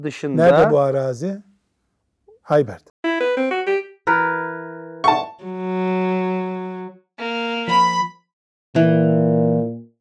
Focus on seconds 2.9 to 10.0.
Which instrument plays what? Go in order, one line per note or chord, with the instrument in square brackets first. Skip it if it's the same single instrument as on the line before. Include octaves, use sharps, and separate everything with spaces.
[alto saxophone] E4
B4
C4
F#4
G4
[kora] E3 A#4 B4
[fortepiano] A5 C#6
[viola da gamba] F#3
[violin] A#3
[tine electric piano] F3 [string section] B5
[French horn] A#2 [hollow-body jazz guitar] E3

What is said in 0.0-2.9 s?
dışında Nerede bu arazi? Hayber'de.